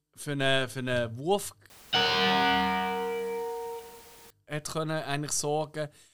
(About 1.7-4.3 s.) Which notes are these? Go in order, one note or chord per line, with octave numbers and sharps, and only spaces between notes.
A#4 F#5